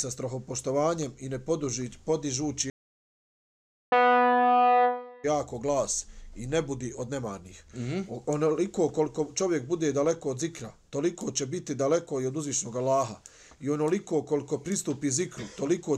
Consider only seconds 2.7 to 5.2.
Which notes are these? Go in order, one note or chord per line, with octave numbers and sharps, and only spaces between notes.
B3